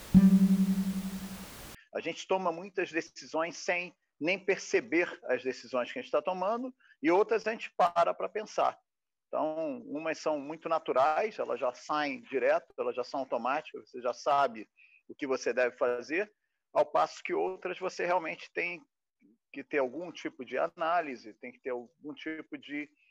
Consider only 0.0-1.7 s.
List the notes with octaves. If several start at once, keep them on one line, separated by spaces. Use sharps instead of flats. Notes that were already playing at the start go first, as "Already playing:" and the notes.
F#3 G3